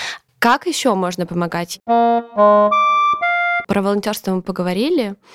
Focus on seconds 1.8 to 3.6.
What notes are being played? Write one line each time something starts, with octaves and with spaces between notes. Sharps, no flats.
A#3
G#3
D6
F5